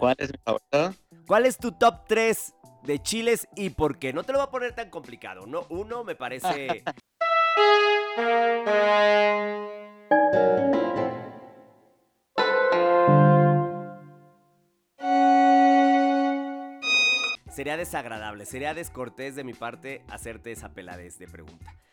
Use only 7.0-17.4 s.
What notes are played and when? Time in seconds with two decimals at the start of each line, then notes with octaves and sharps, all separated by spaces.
7.21 E5
7.57 G#4
8.17 A#3
8.67 G#3
10.11 D#4 D5 G#5
10.33 F#3 G3 A#4
10.57 C#4
10.73 C4 E4 F4 F5
10.96 B2 E3 C4
12.38 A4 B4 C5
12.72 F3 F4
13.07 D3 G3
15.02 C#4 F#5
16.83 D#6